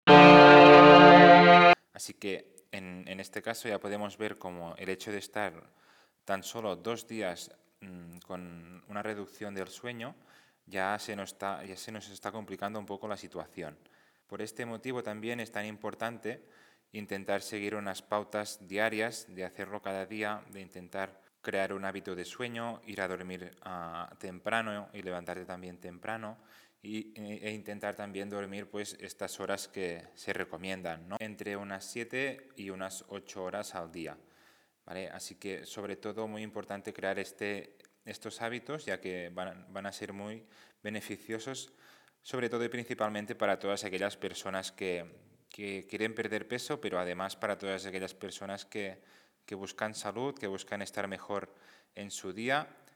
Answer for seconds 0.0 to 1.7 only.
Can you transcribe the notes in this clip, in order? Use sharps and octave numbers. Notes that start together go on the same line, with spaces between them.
D3 F3